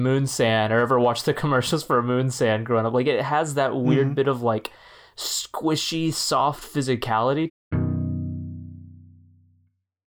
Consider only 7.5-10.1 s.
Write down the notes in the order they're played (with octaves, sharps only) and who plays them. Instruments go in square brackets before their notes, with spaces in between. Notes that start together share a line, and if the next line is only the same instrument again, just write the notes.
[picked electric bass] F#2 B2 D#3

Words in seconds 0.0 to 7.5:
moon sand or ever watched the commercials for moon sand growing up like it has that weird bit of like squishy soft physicality